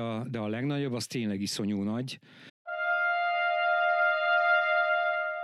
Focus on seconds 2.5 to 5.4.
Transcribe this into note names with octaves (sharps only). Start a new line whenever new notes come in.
D#5 F5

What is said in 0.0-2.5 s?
a, de a legnagyobb az tényleg iszonyú nagy.